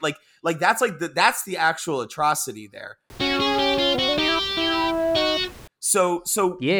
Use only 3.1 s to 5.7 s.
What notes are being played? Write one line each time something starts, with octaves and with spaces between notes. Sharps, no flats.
C#4 F#4
G#4
G4
F4
B3
C4 F#4
D4
D#4 G4
E4
E4
D#4 F#4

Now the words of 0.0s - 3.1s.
Like like that's like the, that's the actual atrocity there.